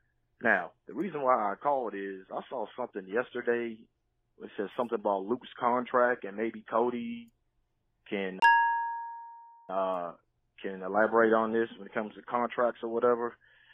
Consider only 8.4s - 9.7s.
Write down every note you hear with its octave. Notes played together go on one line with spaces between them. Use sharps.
A#5 G#6